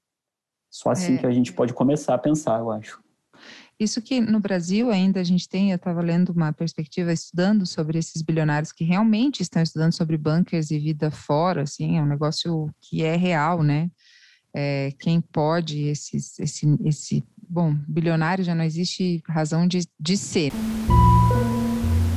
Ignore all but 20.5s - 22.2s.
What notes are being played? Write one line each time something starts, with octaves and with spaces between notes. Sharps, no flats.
A3
A1 D2 A#2 F3 B5
A#3 B4
F2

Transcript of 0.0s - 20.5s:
Só assim é. que a gente pode começar a pensar, eu acho. Isso que no Brasil ainda a gente tem, eu estava lendo uma perspectiva estudando sobre esses bilionários que realmente estão estudando sobre bunkers e vida fora, assim, é um negócio que é real, né? É, quem pode, esses, esse, esse, bom, bilionário já não existe razão de, de ser,